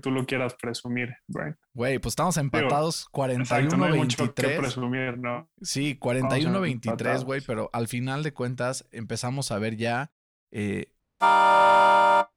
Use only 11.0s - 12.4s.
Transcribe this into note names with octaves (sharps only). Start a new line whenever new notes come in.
G3 D#4 D5 F5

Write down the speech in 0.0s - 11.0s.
tú lo quieras presumir, Brian. Güey, pues estamos empatados Exacto, no hay mucho que 41-23. presumir, ¿no? Sí, Vamos 41-23, empatados. güey, pero al final de cuentas empezamos a ver ya eh,